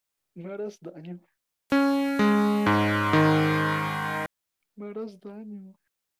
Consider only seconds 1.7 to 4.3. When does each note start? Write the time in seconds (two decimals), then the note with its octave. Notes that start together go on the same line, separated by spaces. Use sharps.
1.72 C#4
2.19 G#3
2.66 G#2
3.13 D#3